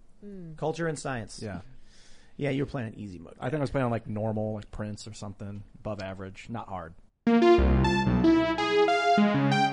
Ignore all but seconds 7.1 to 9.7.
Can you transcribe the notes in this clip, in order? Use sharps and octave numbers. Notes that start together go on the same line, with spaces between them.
A#3
F4
C2
A5
B1
E4
G#4
F5
G#3
C#3
G5